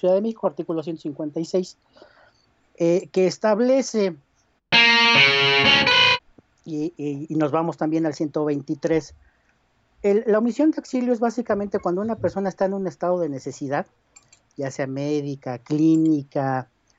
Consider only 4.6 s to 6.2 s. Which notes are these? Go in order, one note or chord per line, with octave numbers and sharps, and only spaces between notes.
A#3
C#3
D2 C#4
B4 C5